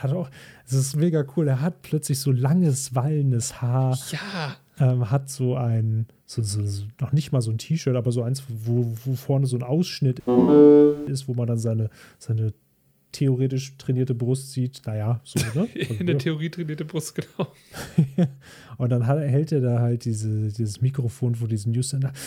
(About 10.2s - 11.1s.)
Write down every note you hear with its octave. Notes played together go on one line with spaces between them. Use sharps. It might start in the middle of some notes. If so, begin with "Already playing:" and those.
B2
F2
D3